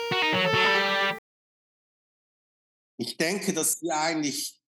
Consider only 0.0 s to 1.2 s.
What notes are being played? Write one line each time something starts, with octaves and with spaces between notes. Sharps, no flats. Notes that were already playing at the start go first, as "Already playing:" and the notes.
Already playing: A#4
F#4
D#4
F#3
A4
F#3
G3
G4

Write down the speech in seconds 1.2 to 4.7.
Ich denke, dass wir eigentlich